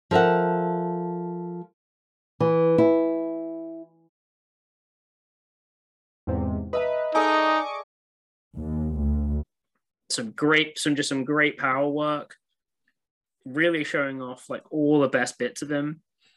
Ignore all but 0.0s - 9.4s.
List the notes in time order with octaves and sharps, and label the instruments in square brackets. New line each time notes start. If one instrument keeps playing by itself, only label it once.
[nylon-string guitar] F3 A4 A#4 E5 F#5
E3
E4
[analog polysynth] E2 G#2 C3
[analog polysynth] B4 [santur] D#5 E5 A#5
[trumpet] D#4 [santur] G#4 A4 D5 [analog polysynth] D#5 C#6 D6
[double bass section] D#2
D2